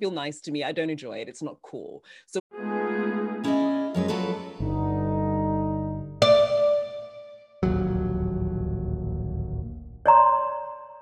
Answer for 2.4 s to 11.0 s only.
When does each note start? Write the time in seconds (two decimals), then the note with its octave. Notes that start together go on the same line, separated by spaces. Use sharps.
2.55 G#3 A3 B3 D#4 F4 G#4
3.44 C#4 E4 G#4 C5 D5 D#5
3.94 F#2 F#3 G#3 B4
4.08 F#3 F4 F#4 A4 B4 D5
4.60 G1 G2 D3 D#4
6.22 D5
7.63 D1 A#1 D#2 F#3
10.06 C#5 D5 A#5 C6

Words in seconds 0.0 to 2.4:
feel nice to me. I don't enjoy it. It's not cool. So,